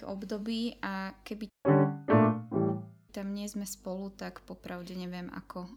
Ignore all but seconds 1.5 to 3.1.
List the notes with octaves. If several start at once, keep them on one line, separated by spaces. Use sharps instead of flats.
D3 G3 C#4
A#2 A3 D4
A2 E3 G3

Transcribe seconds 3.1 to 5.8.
tam nie sme spolu, tak popravde neviem, ako,